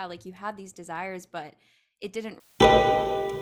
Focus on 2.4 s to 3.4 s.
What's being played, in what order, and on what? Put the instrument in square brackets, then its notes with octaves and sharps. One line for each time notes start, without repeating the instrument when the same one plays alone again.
[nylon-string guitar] G4 [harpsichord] A4 B4 D#5